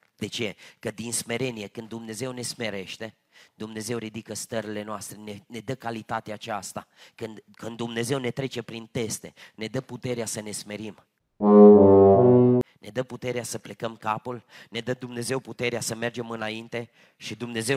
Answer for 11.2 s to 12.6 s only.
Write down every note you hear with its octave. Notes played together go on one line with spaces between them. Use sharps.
G#2
G2
B2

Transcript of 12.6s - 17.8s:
Ne dă puterea să plecăm capul, ne dă Dumnezeu puterea să mergem înainte și Dumnezeu